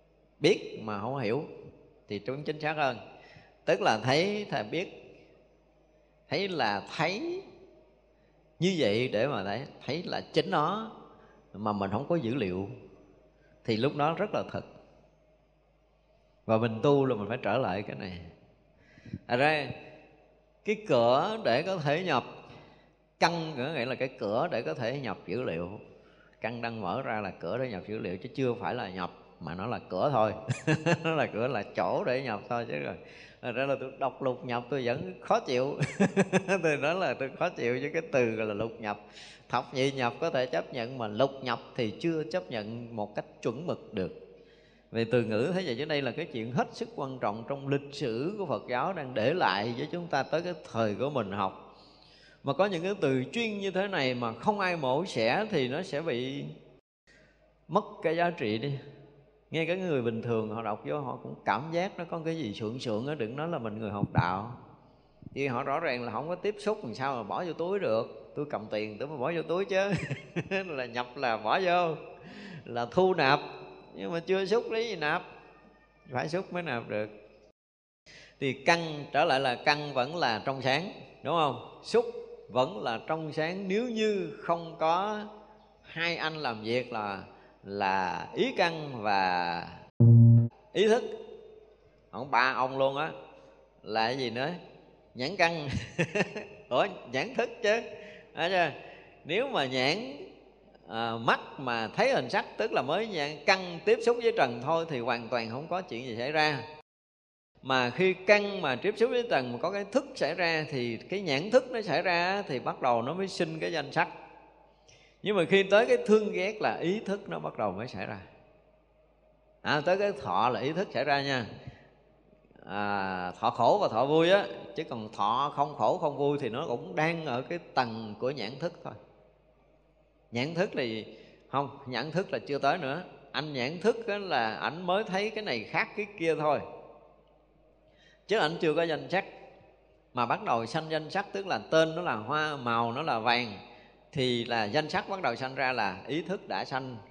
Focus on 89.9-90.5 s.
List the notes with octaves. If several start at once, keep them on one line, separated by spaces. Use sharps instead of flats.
A#2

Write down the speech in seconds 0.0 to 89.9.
Biết mà không hiểu thì chúng chính xác hơn. Tức là thấy, thầy biết, thấy là thấy như vậy để mà thấy thấy là chính nó mà mình không có dữ liệu thì lúc đó rất là thật. Và mình tu là mình phải trở lại cái này. À ra, cái cửa để có thể nhập, căn nghĩa là cái cửa để có thể nhập dữ liệu. Căn đang mở ra là cửa để nhập dữ liệu chứ chưa phải là nhập mà nó là cửa thôi. Nó là cửa là chỗ để nhập thôi chứ rồi. Thật ra là tôi đọc lục nhập tôi vẫn khó chịu. Tôi nói là tôi khó chịu với cái từ gọi là lục nhập. Thập nhị nhập có thể chấp nhận mà lục nhập thì chưa chấp nhận một cách chuẩn mực được. Về từ ngữ thế vậy chứ đây là cái chuyện hết sức quan trọng trong lịch sử của Phật giáo đang để lại với chúng ta tới cái thời của mình học. Mà có những cái từ chuyên như thế này mà không ai mổ xẻ thì nó sẽ bị mất cái giá trị đi nghe cái người bình thường họ đọc vô họ cũng cảm giác nó có cái gì sượng sượng á, đừng nói là mình người học đạo. Vì họ rõ ràng là không có tiếp xúc, làm sao mà bỏ vô túi được? Tôi cầm tiền tôi mới bỏ vô túi chứ. Là nhập là bỏ vô, là thu nạp. Nhưng mà chưa xúc lấy gì nạp, phải xúc mới nạp được. Thì căn trở lại là căn vẫn là trong sáng, đúng không? Xúc vẫn là trong sáng. Nếu như không có hai anh làm việc là là ý căn và